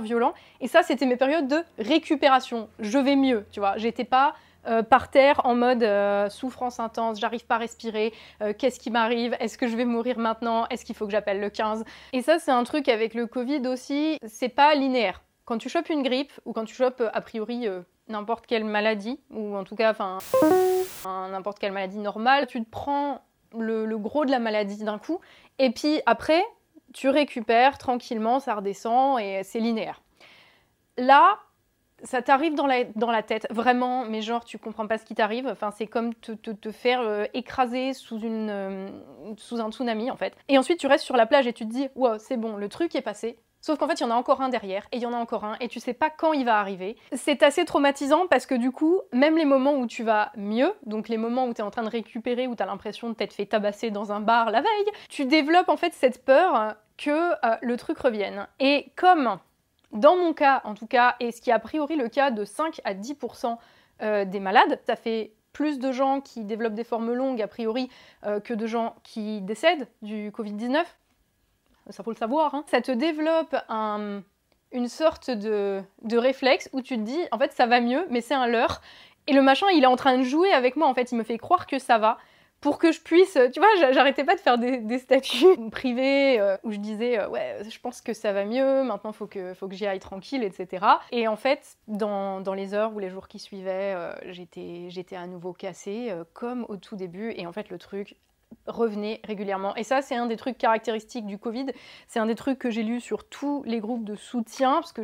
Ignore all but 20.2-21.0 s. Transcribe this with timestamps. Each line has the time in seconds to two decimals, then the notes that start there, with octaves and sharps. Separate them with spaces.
20.34 C5
20.42 D#4
20.51 F#4